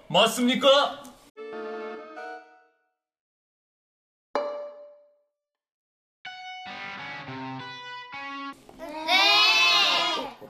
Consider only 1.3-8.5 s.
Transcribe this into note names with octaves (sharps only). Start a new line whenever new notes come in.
A#3 D4 A4
A3 D#4 F4
D#4
A#4 E5 F#5
D5
F#5
G3 B3
D3 C#4
C3
B4
C#4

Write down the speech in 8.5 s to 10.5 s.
네!